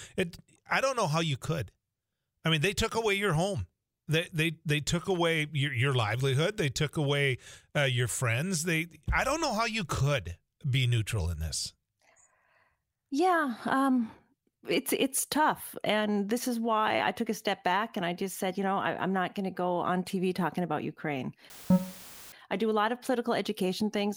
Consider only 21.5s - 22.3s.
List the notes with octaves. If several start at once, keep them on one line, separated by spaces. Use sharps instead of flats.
F#3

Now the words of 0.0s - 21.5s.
it, I don't know how you could. I mean, they took away your home. They they they took away your your livelihood. They took away uh, your friends. They I don't know how you could be neutral in this. Yeah, um, it's it's tough. And this is why i took a step back and i just said you know I, am not going to go on tv talking about ukraine.